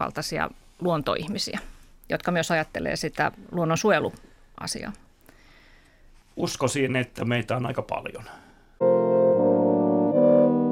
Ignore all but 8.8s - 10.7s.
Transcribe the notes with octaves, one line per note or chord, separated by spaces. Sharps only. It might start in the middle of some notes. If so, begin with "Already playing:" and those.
Already playing: C3 F3 A3 A#4 C5
A2 F#3 A#3 D4
D#3 G3 B3 C5 D5